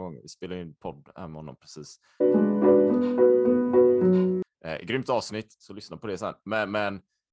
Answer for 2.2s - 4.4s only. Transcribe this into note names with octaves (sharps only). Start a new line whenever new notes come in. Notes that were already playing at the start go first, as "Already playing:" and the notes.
Already playing: D4 F#4 B4 D5
G#3
D4 F#4 B4 D5
B3
F#4 B4
B3
F#4 B4
F#3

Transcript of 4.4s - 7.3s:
Eh, grymt avsnitt, så lyssna på det sen. Men, men